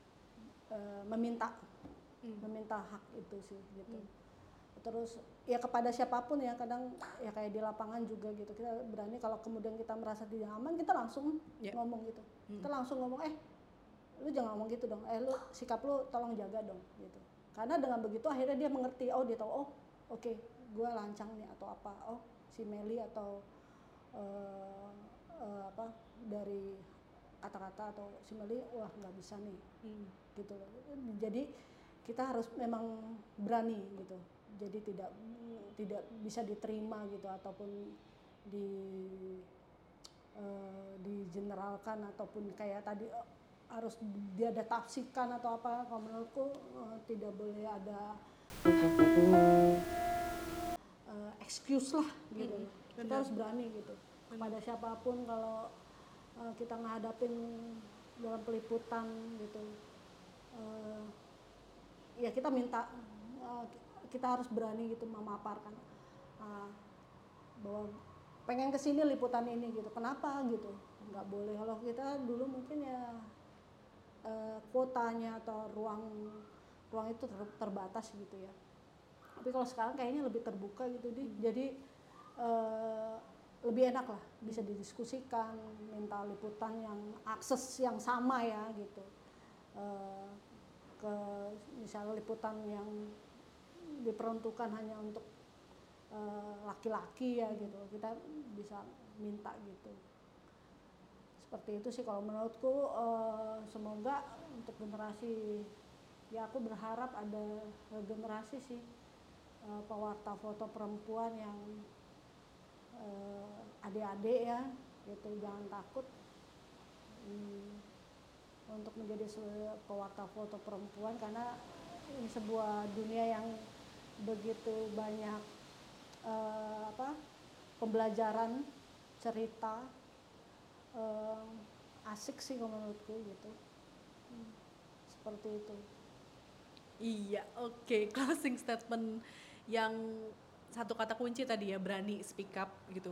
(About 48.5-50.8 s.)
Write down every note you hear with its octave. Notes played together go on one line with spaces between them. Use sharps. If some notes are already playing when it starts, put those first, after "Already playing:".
F3 E4
E3
D#3 E4
F3
F#3
F3 F4